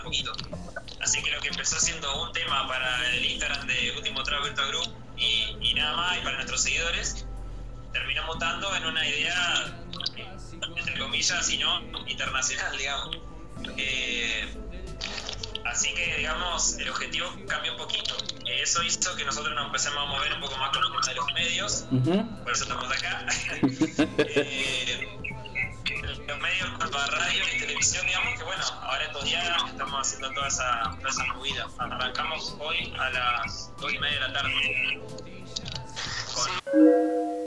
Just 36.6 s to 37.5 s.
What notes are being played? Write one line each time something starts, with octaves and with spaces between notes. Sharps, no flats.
C#5
D#4
B4
F5